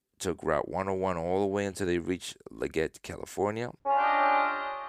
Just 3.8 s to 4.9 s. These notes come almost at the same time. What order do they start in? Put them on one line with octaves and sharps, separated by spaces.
C#4 F4 D4 G4 D#5